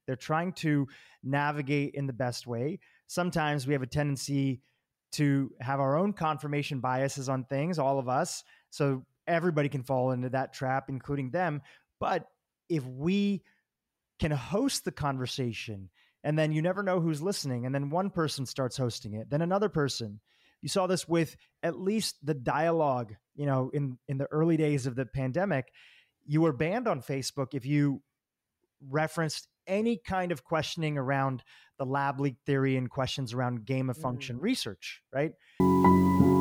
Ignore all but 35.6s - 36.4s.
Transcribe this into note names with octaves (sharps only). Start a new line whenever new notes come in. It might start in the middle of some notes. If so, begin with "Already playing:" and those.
Already playing: F#2 C#3 F#3 B5
F#2 B5
C#3 F#3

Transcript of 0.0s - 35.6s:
They're trying to navigate in the best way. Sometimes we have a tendency to have our own confirmation biases on things all of us so everybody can fall into that trap including them. But if we can host the conversation and then you never know who's listening and then one person starts hosting it then another person. You saw this with at least the dialogue, you know, in, in the early days of the pandemic. You were banned on Facebook if you referenced any kind of questioning around the lab leak theory and questions around gain of mm-hmm. function mm-hmm. research, right?